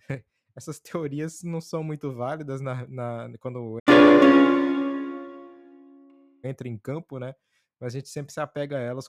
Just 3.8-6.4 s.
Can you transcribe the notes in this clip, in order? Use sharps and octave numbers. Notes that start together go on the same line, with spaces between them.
D4 F4 G#4 A#4 B4 C#5
C#4 F4